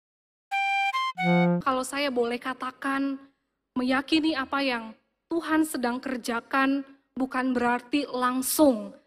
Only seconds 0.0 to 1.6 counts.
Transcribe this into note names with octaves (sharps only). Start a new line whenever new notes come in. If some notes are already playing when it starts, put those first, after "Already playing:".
G5
C6
F3 F#5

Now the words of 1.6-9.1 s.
kalau saya boleh katakan, meyakini apa yang Tuhan sedang kerjakan bukan berarti langsung